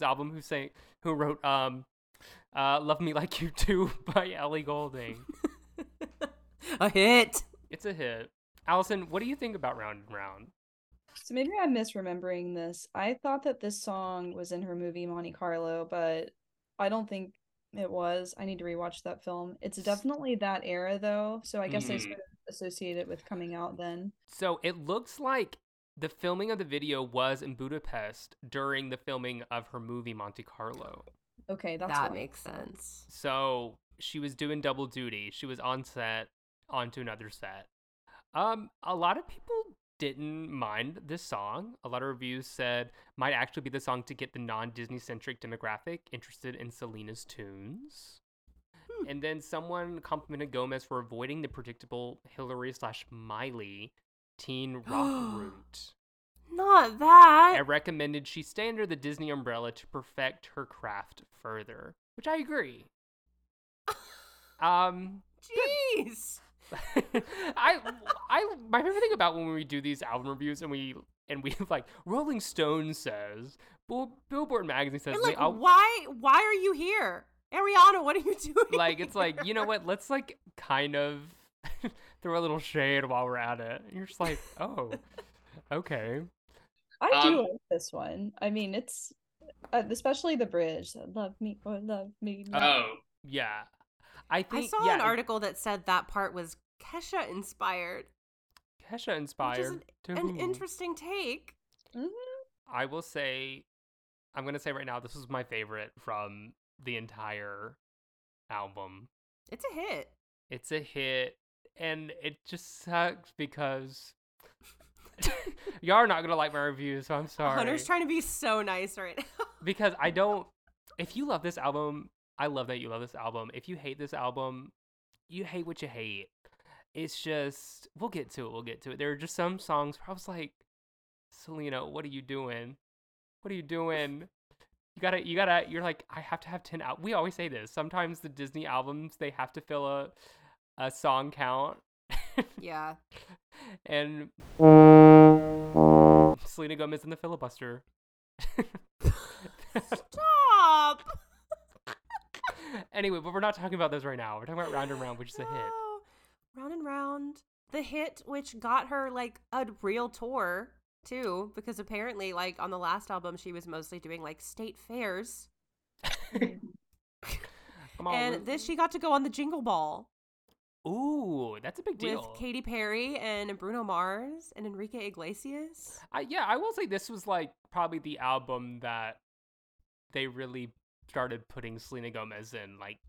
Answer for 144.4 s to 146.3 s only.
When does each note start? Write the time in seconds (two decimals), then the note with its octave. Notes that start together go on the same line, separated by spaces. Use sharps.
144.62 D#3
145.76 D#2